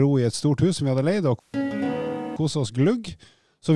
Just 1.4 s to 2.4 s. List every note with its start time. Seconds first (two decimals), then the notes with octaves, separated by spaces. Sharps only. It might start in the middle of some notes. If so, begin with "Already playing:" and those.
1.54 C#4
1.71 G#3
1.82 D#2 D#3 B3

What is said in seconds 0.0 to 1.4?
og ro i et stort hus som vi hadde leid, og